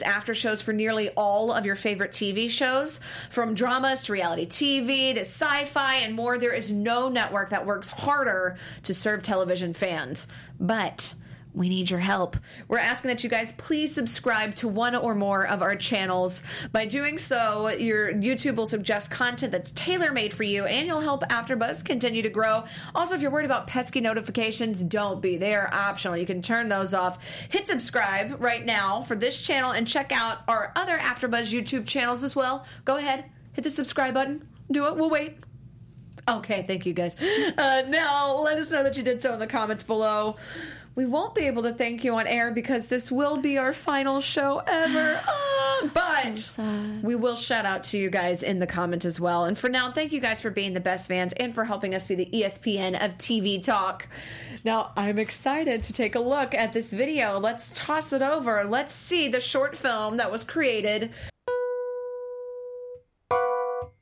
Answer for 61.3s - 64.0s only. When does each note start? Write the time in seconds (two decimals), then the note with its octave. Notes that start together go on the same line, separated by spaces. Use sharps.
61.48 B4
63.31 B4 F5 F#5 B5 C#6 D6